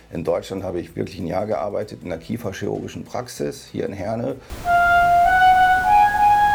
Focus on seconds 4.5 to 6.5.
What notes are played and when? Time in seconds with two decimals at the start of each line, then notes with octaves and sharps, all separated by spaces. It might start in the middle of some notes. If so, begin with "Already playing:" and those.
4.66 F5
5.25 F#5
5.56 F#5
5.86 G#5
6.15 G#5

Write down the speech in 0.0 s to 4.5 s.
In Deutschland habe ich wirklich ein Jahr gearbeitet in der kieferchirurgischen Praxis hier in Herne.